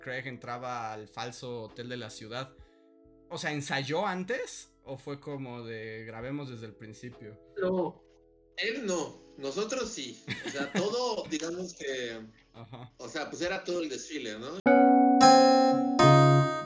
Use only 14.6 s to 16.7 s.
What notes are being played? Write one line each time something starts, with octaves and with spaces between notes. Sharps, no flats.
B3 C#4 F#5
C4 G#5
C#3 D#4 F4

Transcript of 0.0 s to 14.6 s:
Craig entraba al falso hotel de la ciudad, o sea, ¿ensayó antes? ¿O fue como de grabemos desde el principio? No, él no, nosotros sí. O sea, todo, digamos que, Ajá. o sea, pues era todo el desfile, ¿no?